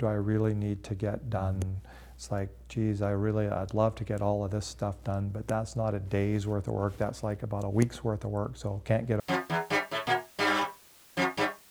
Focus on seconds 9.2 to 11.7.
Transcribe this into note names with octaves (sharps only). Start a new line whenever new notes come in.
F2 F3
E2 E3
G2 G3
A2 A3
A#2 A#3
G2 G3
F2 F3
G2 G3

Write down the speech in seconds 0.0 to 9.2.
do I really need to get done? It's like, geez, I really, I'd love to get all of this stuff done, but that's not a day's worth of work. That's like about a week's worth of work. So can't get